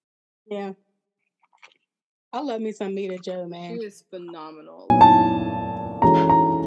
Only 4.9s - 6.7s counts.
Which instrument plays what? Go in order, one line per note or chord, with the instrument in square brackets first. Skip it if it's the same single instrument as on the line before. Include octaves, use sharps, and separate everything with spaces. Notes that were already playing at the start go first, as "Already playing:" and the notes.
Already playing: [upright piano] A#2 F#3 B3 [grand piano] G#5
[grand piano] A5
[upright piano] E3 G#3 C#4 F#4 A4 [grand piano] A#5
[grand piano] A#5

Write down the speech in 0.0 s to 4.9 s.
Yeah. I love me some Mita Joe, man. she is phenomenal.